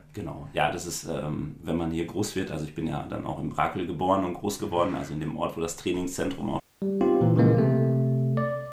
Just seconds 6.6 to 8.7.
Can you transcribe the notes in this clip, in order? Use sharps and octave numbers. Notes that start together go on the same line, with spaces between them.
G3
B3 C4 D#4 F4 G4
A#2 E3
A#2 C#3 E3 F3 G#3 A#3
C3 A3
D5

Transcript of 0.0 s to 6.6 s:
Genau, ja, das ist, ähm, wenn man hier groß wird, also ich bin ja dann auch in Brakel geboren und groß geworden, also in dem Ort, wo das Trainingszentrum auch